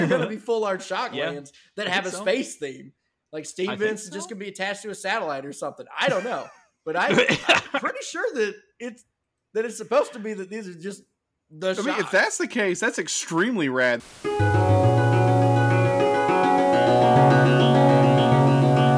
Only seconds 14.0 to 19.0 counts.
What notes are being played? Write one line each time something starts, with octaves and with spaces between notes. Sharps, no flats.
G#4
G#2 B4
G#2 F#3
G#2 C#4
A#2 G#4
B4
F#3
C#4
G#4
B4
F#3
C#4
G#4
B4
F#3
C#4
C#4
B2
B2
A#3
C#3 C#4
B2
B2
A#3
C#4
B2
B2
A#3
C#3 C#4
B2
B2
A#3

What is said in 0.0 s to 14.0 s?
are going to be full art shocklands Yeah, that I have a so. space theme. Like Steve I think Vince is just so. going to be attached to a satellite or something. I don't know, but I, I'm pretty sure that it's that it's supposed to be that these are just the. I mean, if that's the case, that's extremely rad.